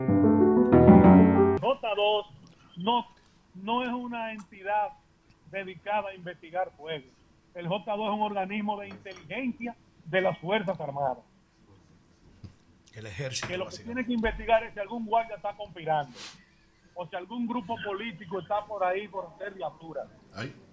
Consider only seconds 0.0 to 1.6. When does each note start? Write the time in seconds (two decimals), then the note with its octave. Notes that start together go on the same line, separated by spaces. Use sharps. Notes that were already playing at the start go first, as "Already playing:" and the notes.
Already playing: C3
0.08 G2
0.24 A3
0.40 F#4
0.56 B3
0.72 E2 B2
0.87 G2 F#3
1.03 F#2 D4
1.19 A3
1.35 G4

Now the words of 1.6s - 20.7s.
J2 no, no es una entidad dedicada a investigar fuego. El J2 es un organismo de inteligencia de las Fuerzas Armadas. El ejército. Que lo que tiene que investigar es si algún guardia está conspirando o si algún grupo político está por ahí por hacer. Ay.